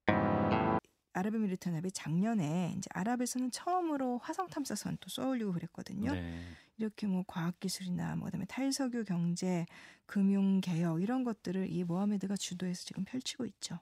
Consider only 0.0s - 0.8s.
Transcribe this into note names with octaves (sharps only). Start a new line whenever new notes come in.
F2 G#2 C#3 E3 G3 B3
A2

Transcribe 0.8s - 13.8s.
아랍에미리트 연합이 작년에 이제 아랍에서는 처음으로 화성 탐사선 또 쏘올리고 그랬거든요. 네. 이렇게 뭐 과학 기술이나 뭐 그다음에 탈석유 경제, 금융 개혁 이런 것들을 이 모하메드가 주도해서 지금 펼치고 있죠.